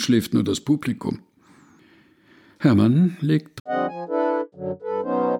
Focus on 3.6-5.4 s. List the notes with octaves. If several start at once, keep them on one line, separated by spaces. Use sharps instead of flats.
F2 D3 G3 C4 D#5 F#5
F3 G#5
D4 E4 A4 B4
F#2 D3 F#3
G2 A4 B4
B2 F#3 B3 C#4 D#4 C5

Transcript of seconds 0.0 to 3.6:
schläft nur das Publikum. Hermann legt